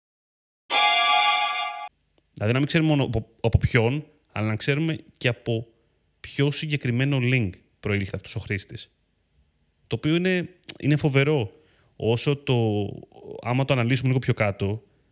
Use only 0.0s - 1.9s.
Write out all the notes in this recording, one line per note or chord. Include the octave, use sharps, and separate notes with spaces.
F5 F#5 G#5 D6